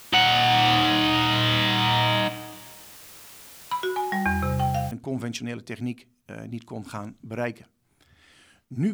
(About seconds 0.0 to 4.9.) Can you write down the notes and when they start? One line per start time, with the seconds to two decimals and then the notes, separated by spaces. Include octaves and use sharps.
0.13 D#4 F#5
3.71 B5
3.83 F#4
3.96 G#5
4.12 G3
4.26 E2
4.42 C3
4.60 G5
4.75 F5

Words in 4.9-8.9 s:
een conventionele techniek eh, niet kon gaan bereiken. Nu